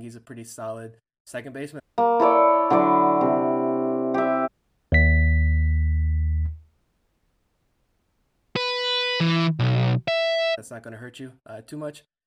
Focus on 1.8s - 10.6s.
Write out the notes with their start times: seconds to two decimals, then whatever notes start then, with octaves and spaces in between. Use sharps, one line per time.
1.98 A#3
2.20 E4 A4 C#5 D5
2.70 D3 F#3 E4 D5
3.21 C3
4.14 G4 E5
4.92 D#2 B6
8.56 B4
9.20 E3
9.60 B1
10.08 E5